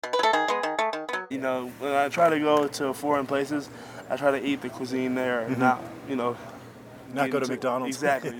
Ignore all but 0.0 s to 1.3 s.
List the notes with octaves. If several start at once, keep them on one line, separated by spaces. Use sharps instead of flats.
B2
B4
F#3
A3 A4
D#3 G#4
G#3 B3
D#3
A3
D#3
F#3 B3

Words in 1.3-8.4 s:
You know, when I try to go to foreign places, I try to eat the cuisine there, not, you know, Not go to into- McDonald's. Exactly.